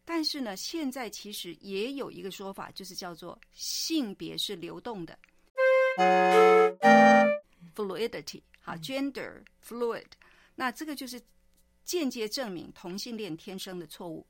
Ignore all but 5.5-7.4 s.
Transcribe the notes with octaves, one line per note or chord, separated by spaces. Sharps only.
C5
F#3 F4 G#4 F#5
A4
E3 A3 C4 A#4 D5 G5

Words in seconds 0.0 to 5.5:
但是呢，现在其实也有一个说法，就是叫做性别是流动的